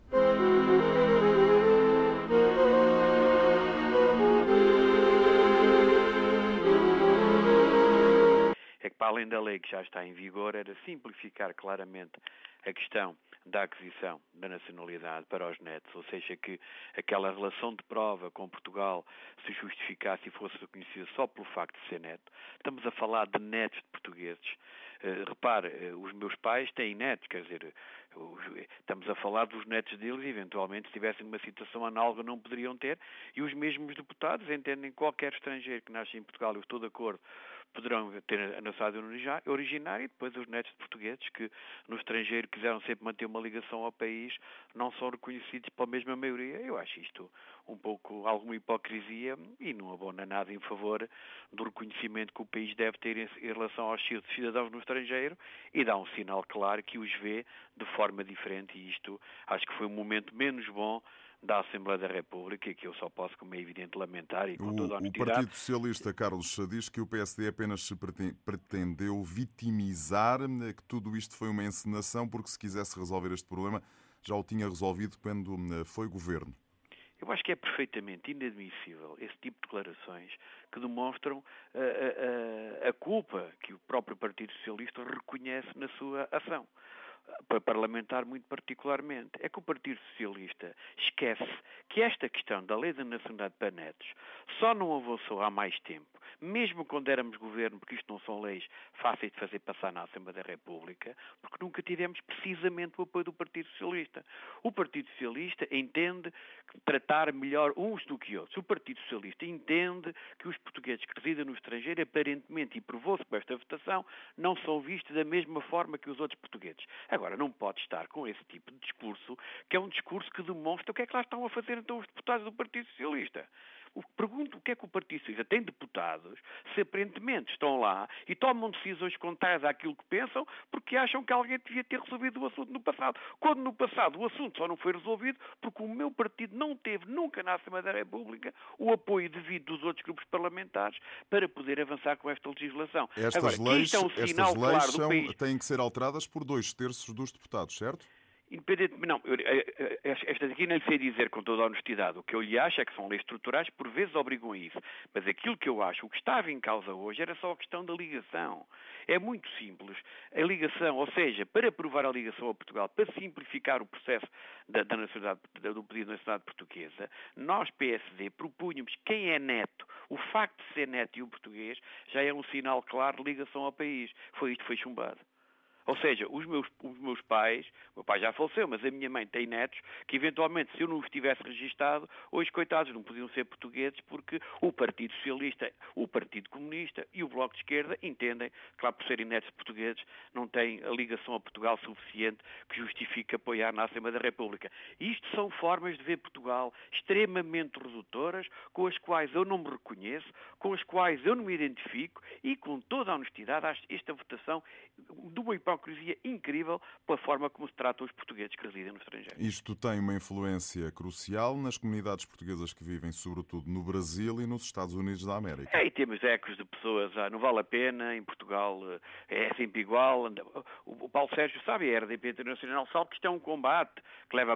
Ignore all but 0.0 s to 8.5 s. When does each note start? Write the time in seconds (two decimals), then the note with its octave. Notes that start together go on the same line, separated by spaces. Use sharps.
0.12 E3 G#3 C4 C5
0.39 F#4
0.67 F#4
0.80 A#4
0.94 B4
1.08 A#4
1.21 G#4
1.35 G4
1.48 G#4
1.62 A4
2.29 F3 A#3 D#4 F#4 A#4
2.56 C5
2.65 B4
2.73 C5
3.92 B4
4.19 G#4
4.46 G#3 C4 F4 G4 A4 C5
6.63 F3 G#3 C#4 E4 G4
6.81 F#4
7.00 G4
7.17 A4
7.44 A#4
7.71 A#4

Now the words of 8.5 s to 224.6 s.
é que, para além da lei que já está em vigor, era simplificar claramente a questão da aquisição da nacionalidade para os netos, ou seja, que aquela relação de prova com Portugal se justificasse e fosse reconhecida só pelo facto de ser neto. Estamos a falar de netos de portugueses. Uh, repare, uh, os meus pais têm netos, quer dizer, estamos a falar dos netos deles e eventualmente se tivessem uma situação análoga não poderiam ter e os mesmos deputados entendem qualquer estrangeiro que nasce em Portugal, eu estou de acordo, poderão ter a nacionalidade originária e depois os netos de portugueses que no estrangeiro quiseram sempre manter uma ligação ao país não são reconhecidos pela mesma maioria. Eu acho isto um pouco alguma hipocrisia e não abona nada em favor do reconhecimento que o país deve ter em relação aos cidadãos no estrangeiro e dá um sinal claro que os vê de forma diferente e isto acho que foi um momento menos bom da Assembleia da República, que eu só posso, como é evidente, lamentar e com o, toda a honestidade... O Partido Socialista, Carlos, diz que o PSD apenas se pretendeu vitimizar, que tudo isto foi uma encenação, porque se quisesse resolver este problema já o tinha resolvido quando eh, foi governo. Eu acho que é perfeitamente inadmissível esse tipo de declarações que demonstram a, a, a, a culpa que o próprio Partido Socialista reconhece na sua ação parlamentar muito particularmente, é que o Partido Socialista esquece que esta questão da lei da nacionalidade para netos só não avançou há mais tempo, mesmo quando éramos governo, porque isto não são leis fáceis de fazer passar na Assembleia da República, porque nunca tivemos precisamente o apoio do Partido Socialista. O Partido Socialista entende tratar melhor uns do que outros. O Partido Socialista entende que os portugueses que residem no estrangeiro, aparentemente, e provou-se com esta votação, não são vistos da mesma forma que os outros portugueses. Agora, não pode estar com esse tipo de discurso, que é um discurso que demonstra o que é que lá estão a fazer então os deputados do Partido Socialista. Pergunto o que é que o Partido Socialista tem deputados, se aparentemente estão lá e tomam decisões contrárias àquilo que pensam, porque acham que alguém devia ter resolvido o assunto no passado. Quando no passado o assunto só não foi resolvido porque o meu partido não teve nunca na Assembleia da República o apoio devido dos outros grupos parlamentares para poder avançar com esta legislação. Estas Agora, leis, é um estas leis são, país... têm que ser alteradas por dois terços dos deputados, certo? Independentemente, não, eu, eh, eh, estas aqui não lhe sei dizer com toda a honestidade. O que eu lhe acho é que são leis estruturais, por vezes obrigam a isso. Mas aquilo que eu acho, o que estava em causa hoje era só a questão da ligação. É muito simples. A ligação, ou seja, para aprovar a ligação a Portugal, para simplificar o processo da, da nacionalidade, do pedido de nacionalidade portuguesa, nós, PSD, propunhamos quem é neto. O facto de ser neto e o português já é um sinal claro de ligação ao país. Foi isto que foi chumbado. Ou seja, os meus, os meus pais, o meu pai já faleceu, mas a minha mãe tem netos que eventualmente, se eu não os tivesse registado, hoje, coitados, não podiam ser portugueses porque o Partido Socialista, o Partido Comunista e o Bloco de Esquerda entendem que lá por serem netos portugueses não têm a ligação a Portugal suficiente que justifique apoiar na Assembleia da República. Isto são formas de ver Portugal extremamente redutoras, com as quais eu não me reconheço, com as quais eu não me identifico e com toda a honestidade esta votação de uma hipocrisia incrível pela forma como se tratam os portugueses que residem no estrangeiro. Isto tem uma influência crucial nas comunidades portuguesas que vivem, sobretudo, no Brasil e nos Estados Unidos da América. É, e temos ecos de pessoas, ah, não vale a pena, em Portugal eh, é sempre igual. O Paulo Sérgio sabe, a RDP Internacional sabe que isto é um combate que leva